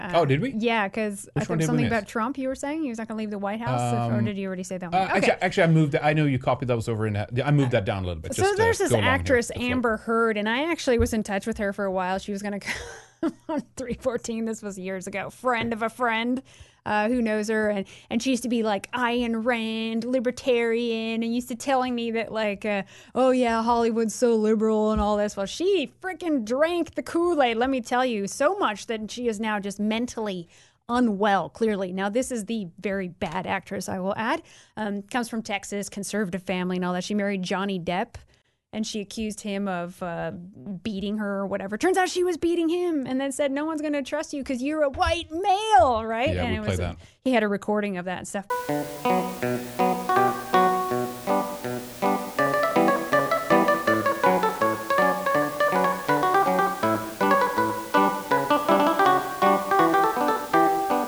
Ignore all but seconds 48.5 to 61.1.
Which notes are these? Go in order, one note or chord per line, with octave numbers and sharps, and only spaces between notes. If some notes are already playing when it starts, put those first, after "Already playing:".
Already playing: B4
D3
F#3 B3
B2
F#3 B3
F#4
B2 G4
F#3 B3 F#4
B2
G3 B3 D4
B2
G3 B3 D4
C#3 D5
D5
E5
E3 G3 B3
C#5
C#3 D5
E5
E3 G3 B3 D5
D5
A2 D5
C#5
F#3 C#4 B4
A4
A2 C#5
C#5
F#3 C#4 D5
C#5
D3 D5
D5
F#3 C#4 B4
C#5
D3 B4
F#4
G4
F#3 C#4
G4
A2 E4
G3 D4 B4
C#5
B4
A2 B4
G3 D4 B4
C#3 B4
D4
G3 D4 E4
D4
E4
G4
C#3 F#4
G3 D4 F#4
G4
E3 F#4
G4
A4
B3 D4
A4
E3 G4
B3 D4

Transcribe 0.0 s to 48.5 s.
Uh, Oh, did we? Yeah, because I think something about Trump. You were saying he was not going to leave the White House, if- or Um, did you already say that one? Uh, actually, actually, I moved. That, I know you copied those over in. I moved that down a little bit. So there's this actress with the flow. Amber Heard, and I actually was in touch with her for a while. She was going to on 314. This was years ago. Friend of a friend uh, who knows her, and and she used to be like Ayn Rand, libertarian, and used to telling me that like, uh, oh yeah, Hollywood's so liberal and all this. Well, she freaking drank the Kool Aid. Let me tell you, so much that she is now just mentally unwell, clearly. Now, this is the very bad actress, I will add. Um, comes from Texas, conservative family and all that. She married Johnny Depp and she accused him of uh, beating her or whatever. Turns out she was beating him and then said, No one's going to trust you because you're a white male, right? Yeah, and we it play was, that. He had a recording of that and stuff.